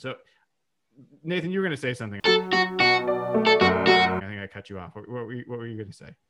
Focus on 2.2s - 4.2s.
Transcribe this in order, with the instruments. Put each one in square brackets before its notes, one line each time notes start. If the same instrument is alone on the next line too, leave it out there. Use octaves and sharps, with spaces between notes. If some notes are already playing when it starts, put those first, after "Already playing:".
[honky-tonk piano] F#3 [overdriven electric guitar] A4
[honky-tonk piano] F#3 [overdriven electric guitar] F#4
[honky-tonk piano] B2 [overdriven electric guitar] F#4
[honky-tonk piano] D5
A3
[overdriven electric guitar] A4
[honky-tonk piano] F#2 [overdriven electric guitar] F#4
[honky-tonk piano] F#3 [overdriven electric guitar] F#4